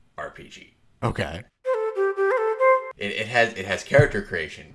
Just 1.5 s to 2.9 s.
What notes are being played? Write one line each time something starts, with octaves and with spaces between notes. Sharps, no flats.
C5
A4
G4
G4
C5
A4
C5